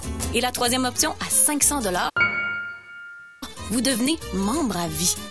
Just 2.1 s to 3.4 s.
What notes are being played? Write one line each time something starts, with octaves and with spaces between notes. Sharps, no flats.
F6 C#7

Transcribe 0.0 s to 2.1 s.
Et la troisième option, à 500